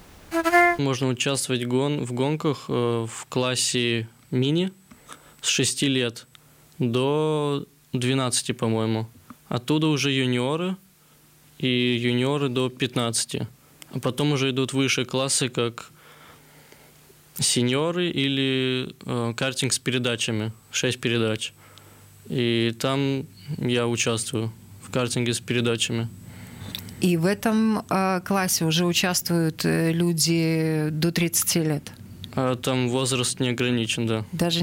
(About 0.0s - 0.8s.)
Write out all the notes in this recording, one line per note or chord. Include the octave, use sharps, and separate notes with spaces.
E4
E4
F4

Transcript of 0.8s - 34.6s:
можно участвовать гон, в гонках uh, в классе мини с 6 лет до 12, по-моему. Оттуда уже юниоры и юниоры до 15. А потом уже идут выше классы, как сеньоры или э, картинг с передачами, 6 передач. И там я участвую в картинге с передачами. И в этом э, классе уже участвуют э, люди до 30 лет? А там возраст не ограничен, да. Даже